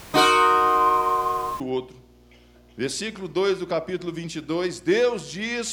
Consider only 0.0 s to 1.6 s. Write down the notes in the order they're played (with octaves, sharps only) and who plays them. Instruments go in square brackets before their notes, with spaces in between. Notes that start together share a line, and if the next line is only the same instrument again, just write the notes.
[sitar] D#4 F#4 A#4 [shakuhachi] C6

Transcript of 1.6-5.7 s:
outro. Versículo 2 do capítulo 22, Deus diz